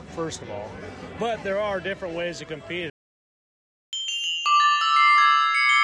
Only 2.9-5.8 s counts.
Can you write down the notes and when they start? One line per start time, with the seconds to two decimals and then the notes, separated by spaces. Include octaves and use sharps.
3.93 G7
4.08 F7
4.24 F#7
4.46 D6
4.60 A6
4.81 E6
4.96 C7
5.18 G#6
5.55 C#7
5.69 G7